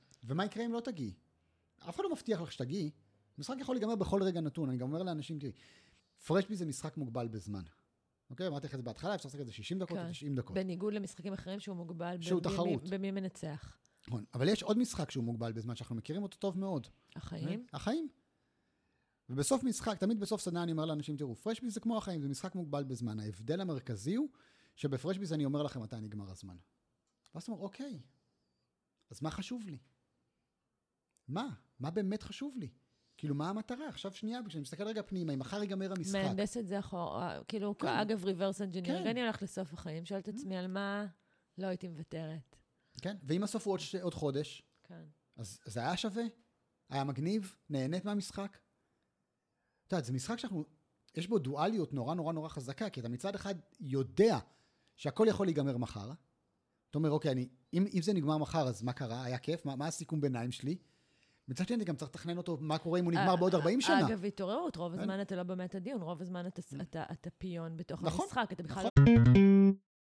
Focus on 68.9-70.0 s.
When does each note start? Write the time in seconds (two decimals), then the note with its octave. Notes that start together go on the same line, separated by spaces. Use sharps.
68.97 C#3
69.06 A#3
69.16 A#2
69.26 B2
69.35 G3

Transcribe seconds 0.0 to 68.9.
ומה יקרה אם לא תגיעי? אף אחד לא מבטיח לך שתגיעי. משחק יכול להיגמר בכל רגע נתון. אני גם אומר לאנשים, תראי, פרשבי זה משחק מוגבל בזמן. אוקיי? אמרתי לך את זה בהתחלה, אפשר לשחק את זה 60 דקות או כן. 90 דקות. בניגוד למשחקים אחרים שהוא מוגבל שהוא במי- תחרות. במי מנצח. נכון. אבל יש עוד משחק שהוא מוגבל בזמן, שאנחנו מכירים אותו טוב מאוד. החיים? החיים. ובסוף משחק, תמיד בסוף סדנה אני אומר לאנשים, תראו, פרשבי זה כמו החיים, זה משחק מוגבל בזמן. ההבדל המרכזי הוא שבפרשבי אני אומר לכם מתי נגמר הזמן. ואז אתה אומר, אוקיי, אז מה חשוב לי? מה? מה באמת חשוב לי? כאילו, מה המטרה? עכשיו שנייה, כשאני מסתכל רגע פנימה, אם מחר ייגמר המשחק. מהנדס את זה אחורה, כאילו, כן. אגב, reverse engineering, כן. אני הולכת לסוף החיים, שואלת את עצמי על מה לא הייתי מוותרת. כן, ואם הסוף הוא עוד, ש... עוד חודש, כן. אז זה היה שווה? היה מגניב? נהנית מהמשחק? את יודעת, זה משחק שאנחנו... יש בו דואליות נורא נורא נורא חזקה, כי אתה מצד אחד יודע שהכל יכול להיגמר מחר. אתה אומר, אוקיי, אני, אם, אם זה נגמר מחר, אז מה קרה? היה כיף? מה, מה הסיכום ביניים שלי? מצד שני, אני גם צריך לתכנן אותו, מה קורה אם הוא נגמר בעוד 40 שנה. אגב, התעוררות, רוב הזמן אתה לא באמת הדיון, רוב הזמן אתה, אתה, אתה פיון בתוך נכון, המשחק, אתה בכלל נכון.